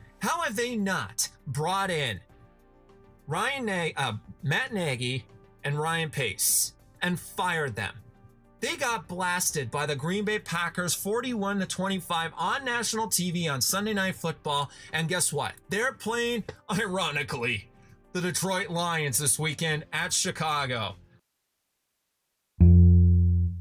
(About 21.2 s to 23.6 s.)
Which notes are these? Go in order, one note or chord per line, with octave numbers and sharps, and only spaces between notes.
F2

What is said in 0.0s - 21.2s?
How have they not brought in Ryan Nag- uh, Matt Nagy and Ryan Pace and fired them? They got blasted by the Green Bay Packers 41 to 25 on national TV on Sunday Night Football. And guess what? They're playing, ironically, the Detroit Lions this weekend at Chicago.